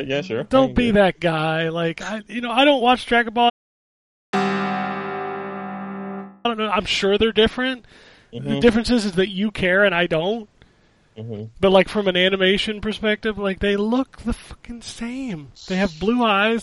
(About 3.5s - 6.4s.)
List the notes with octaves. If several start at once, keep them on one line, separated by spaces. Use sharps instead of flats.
G#1 G3 F#5